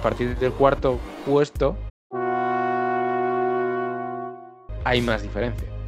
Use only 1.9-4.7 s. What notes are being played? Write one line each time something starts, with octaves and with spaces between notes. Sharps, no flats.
B2 F4 F#4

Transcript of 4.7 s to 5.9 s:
hay más diferencia,